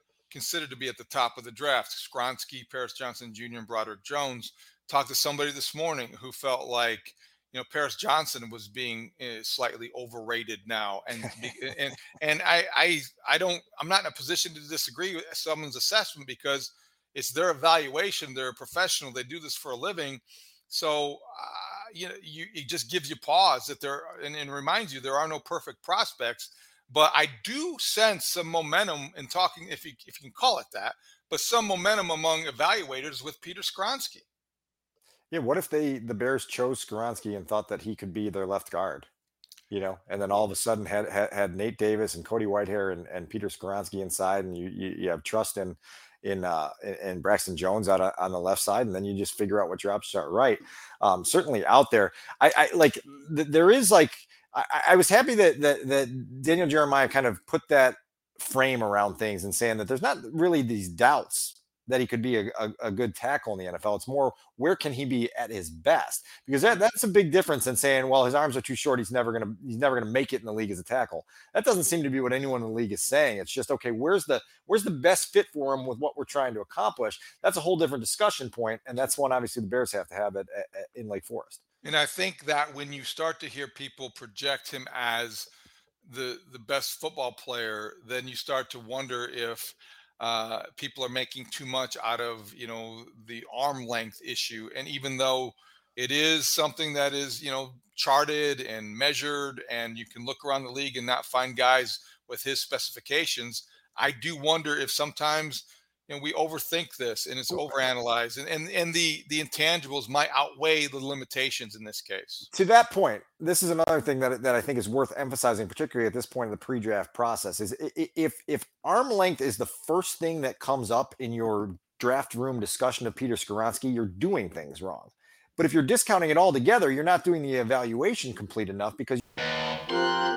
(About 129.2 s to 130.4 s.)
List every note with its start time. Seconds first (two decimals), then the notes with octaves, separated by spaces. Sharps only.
129.38 D#2 B4 F#5 A5
129.90 F3 C4 F4 G4 A#4 G5 C6 F#6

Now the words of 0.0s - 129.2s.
considered to be at the top of the draft. Skoronski, Paris Johnson Jr., and Broderick Jones. Talked to somebody this morning who felt like you know Paris Johnson was being uh, slightly overrated now, and and and I I I don't I'm not in a position to disagree with someone's assessment because it's their evaluation. They're a professional. They do this for a living. So you know, you it just gives you pause that there and, and reminds you there are no perfect prospects. But I do sense some momentum in talking, if you if you can call it that, but some momentum among evaluators with Peter Skoronski. Yeah, what if they the Bears chose Skoronski and thought that he could be their left guard? You know, and then all of a sudden had had, had Nate Davis and Cody Whitehair and, and Peter Skoronski inside, and you, you you have trust in in uh in Braxton Jones out on the left side, and then you just figure out what your options are. Right, um, certainly out there. I, I like th- there is like I, I was happy that, that that Daniel Jeremiah kind of put that frame around things and saying that there's not really these doubts that he could be a, a, a, good tackle in the NFL. It's more where can he be at his best? Because that, mm-hmm. that's a big difference in saying, well, his arms are too short. He's never gonna he's never gonna make it in the league as a tackle. That doesn't seem to be what anyone in the league is saying. It's just okay, where's the where's the best fit for him with what we're trying to accomplish? That's a whole different discussion point, and that's one obviously the Bears have to have it at, at, in Lake Forest. And I think that when you start to hear people project him as the the best football player, then you start to wonder if uh, people are making too much out of you know the arm length issue. And even though it is something that is you know charted and measured, and you can look around the league and not find guys with his specifications, I do wonder if sometimes know we overthink this and it's overanalyzed and, and and the the intangibles might outweigh the limitations in this case. To that point this is another thing that, that i think is worth emphasizing particularly at this point in the pre-draft process is if if arm length is the first thing that comes up in your draft room discussion of peter Skoronski, you're doing things wrong but if you're discounting it all together, you're not doing the evaluation complete enough because